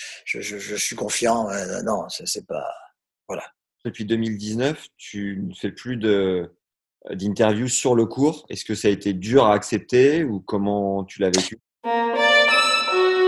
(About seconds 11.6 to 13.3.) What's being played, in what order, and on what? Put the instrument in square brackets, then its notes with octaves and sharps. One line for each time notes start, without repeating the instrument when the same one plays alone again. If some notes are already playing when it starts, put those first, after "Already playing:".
[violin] A#3
D5
E6
F#4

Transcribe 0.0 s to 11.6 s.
je, je, suis confiant. non, c'est pas. Voilà. Depuis 2019, tu ne fais plus de d'interviews sur le cours? Est-ce que ça a été dur à accepter ou comment tu l'as vécu?